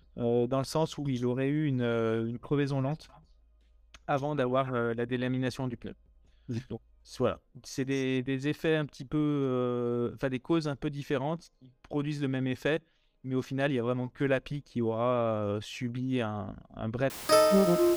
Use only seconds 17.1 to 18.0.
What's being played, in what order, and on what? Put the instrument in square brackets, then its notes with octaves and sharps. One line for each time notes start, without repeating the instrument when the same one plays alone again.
[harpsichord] D#4 A4
[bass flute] G3
F3
F4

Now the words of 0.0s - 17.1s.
euh, dans le sens où il aurait eu une, une crevaison lente avant d'avoir la délamination du pneu. Donc, voilà. C'est des, des, effets un petit peu. Enfin, des causes un peu différentes qui produisent le même effet. Mais au final, il n'y a vraiment que l'API qui aura subi un, un vrai